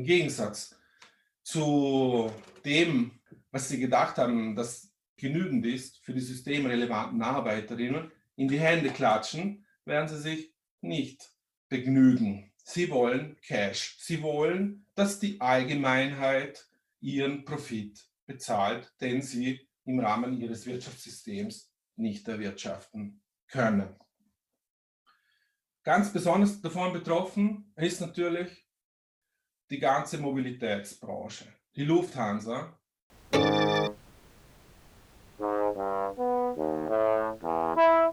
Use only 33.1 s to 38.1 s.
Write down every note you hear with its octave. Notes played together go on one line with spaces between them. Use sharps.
G#2 D#3 C#4 A4 D5 D6 A6
G#2
G2
B3
D#2
A2
E2
E4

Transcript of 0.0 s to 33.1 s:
Gegensatz zu dem, was sie gedacht haben, dass genügend ist für die systemrelevanten Arbeiterinnen, in die Hände klatschen, werden sie sich nicht begnügen. Sie wollen Cash. Sie wollen, dass die Allgemeinheit ihren Profit bezahlt, den sie im Rahmen ihres Wirtschaftssystems nicht erwirtschaften können. Ganz besonders davon betroffen ist natürlich die ganze Mobilitätsbranche. Die Lufthansa,